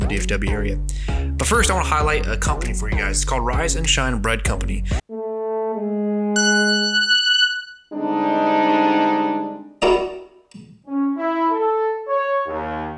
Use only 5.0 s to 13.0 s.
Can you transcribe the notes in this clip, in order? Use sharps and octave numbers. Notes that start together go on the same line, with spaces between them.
A3
G#3
F#6
D3 G3 G#3 C4 D4 D#4
E4 F#4 G4 A#4 D5 D#5
C#4
E4
A4
C#5
D#2